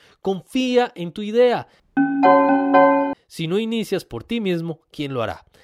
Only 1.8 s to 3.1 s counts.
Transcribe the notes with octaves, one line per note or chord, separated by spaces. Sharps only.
C#4
F#4 C#5 F#5 A5
C#4
F#4 C#5 F#5 A5